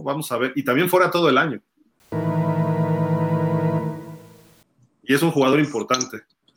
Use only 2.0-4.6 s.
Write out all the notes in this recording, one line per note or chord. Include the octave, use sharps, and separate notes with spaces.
A2 D#3 E3 A#4 B4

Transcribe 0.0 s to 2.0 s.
Vamos a ver, y también fuera todo el año.